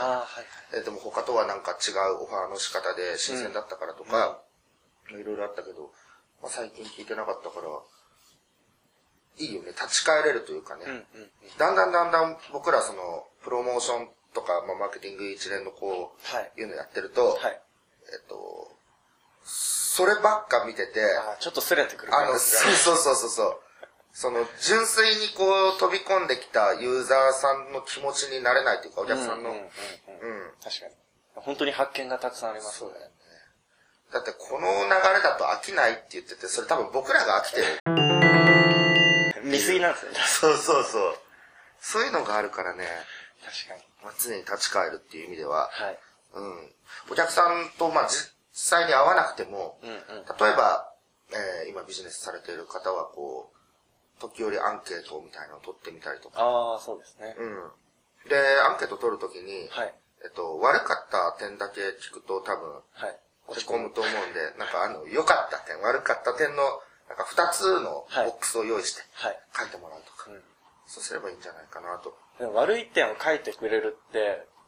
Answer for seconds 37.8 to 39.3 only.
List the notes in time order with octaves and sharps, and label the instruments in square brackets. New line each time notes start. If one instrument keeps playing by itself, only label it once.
[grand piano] E3
[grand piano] D3 [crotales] F7
[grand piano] F3
[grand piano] E3 [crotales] B6
[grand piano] E3
[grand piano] F3 [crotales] B6
[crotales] F7
F7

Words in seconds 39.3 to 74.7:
見過ぎなんですよね。そうそうそう。そういうのがあるからね、確かに。まあ、常に立ち返るっていう意味では、はい。うん。お客さんと、まあ、実際に会わなくても、うんうん。例えば、えー今ビジネスされている方は、こう、時折アンケートみたいなのを取ってみたりとか、ああ、そうですね。うん。で、アンケート取るときに、はい。えっと、悪かった点だけ聞くと多分、はい。落ち込むと思うんで、なんかあの、良かった点、悪かった点の、なんか二つのボはいックスを用意して、はい。書いてもらうとか、うんそうすればいいんじゃないかなと。悪い点を書いてくれるって、